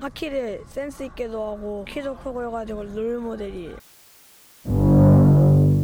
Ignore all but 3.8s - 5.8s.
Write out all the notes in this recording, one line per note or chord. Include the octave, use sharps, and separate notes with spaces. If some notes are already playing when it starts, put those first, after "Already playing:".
G1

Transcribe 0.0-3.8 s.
하키를 센스 있게도 하고 키도 크고 해가지고 롤모델이.